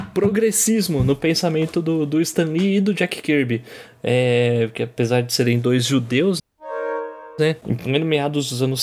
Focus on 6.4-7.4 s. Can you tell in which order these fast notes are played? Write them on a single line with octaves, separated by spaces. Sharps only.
D#4 C#5 C5 A#4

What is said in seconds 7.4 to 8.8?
né, em meados dos anos